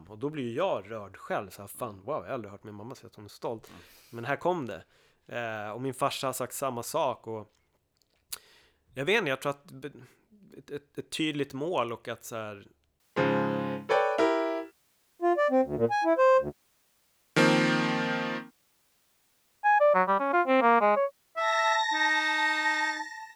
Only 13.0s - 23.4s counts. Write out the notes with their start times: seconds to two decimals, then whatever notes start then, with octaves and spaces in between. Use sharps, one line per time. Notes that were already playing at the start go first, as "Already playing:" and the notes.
13.16 G#2 C#3 F3 G#3
13.89 A4 B4 C#5 D5 G5
14.18 E4 G4 A#4
15.22 F4
15.37 D5
15.51 C4
15.63 D2
15.76 A#2
15.90 G#5
16.04 E4
16.18 C5
16.39 D2
17.36 D#3 F3 A#3 C4
19.64 G#5
19.80 D5
19.95 F#3
20.08 G3
20.19 C#4
20.33 F4
20.47 C4
20.62 A#3
20.81 G#3
20.96 C#5
21.37 E5 A5 A#6
21.93 D#4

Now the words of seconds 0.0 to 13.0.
Och då blir jag rörd själv. Så här, fan, wow, jag har aldrig hört min mamma säga att hon är stolt. Mm. Men här kom det. Eh, och min farsa har sagt samma sak. Och jag vet inte, jag tror att ett, ett, ett tydligt mål och att så här,